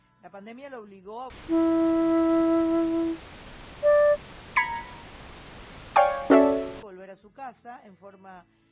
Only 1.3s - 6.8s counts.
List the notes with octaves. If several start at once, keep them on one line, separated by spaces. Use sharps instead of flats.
E4
D5
A#5 B5 G#6 B6 C#7
C#5 D5 F5 G5 G#5 C#6
C#4 F#4 A4 C#5 D5 E5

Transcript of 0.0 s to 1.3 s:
La pandemia lo obligó a